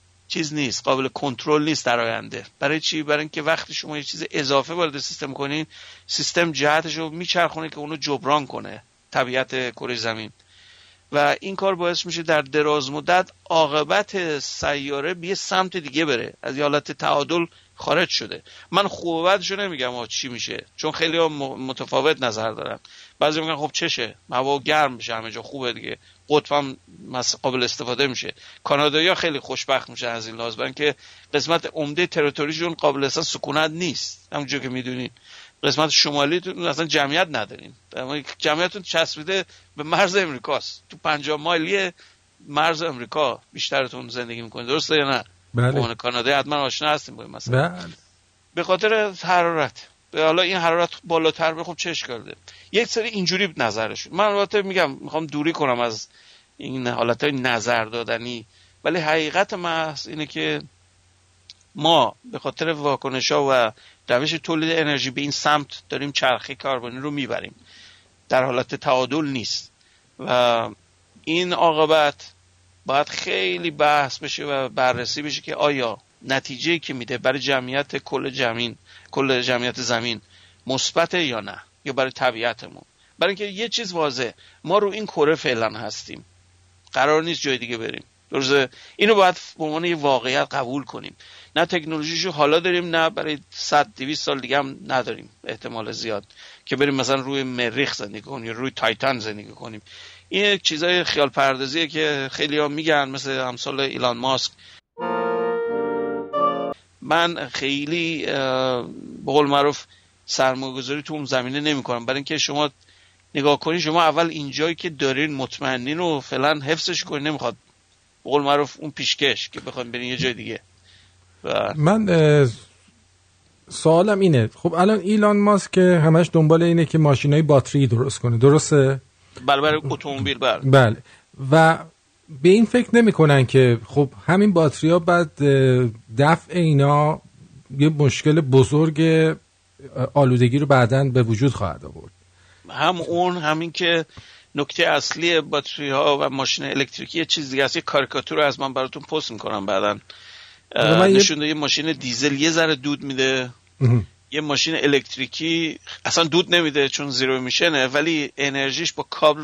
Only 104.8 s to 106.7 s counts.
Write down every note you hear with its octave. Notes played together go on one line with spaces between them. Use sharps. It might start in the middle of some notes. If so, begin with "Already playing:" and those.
A2 F3 A#3 A#4
F#2 D3 G3 A#3
C#3 F3 A#3 D5